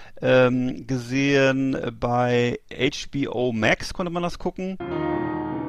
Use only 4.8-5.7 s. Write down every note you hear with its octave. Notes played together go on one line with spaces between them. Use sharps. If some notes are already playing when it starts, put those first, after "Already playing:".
Already playing: E1 D#2 C#3 F3 F4
D#3 D#4
E2 B2 G#3
C#3 E3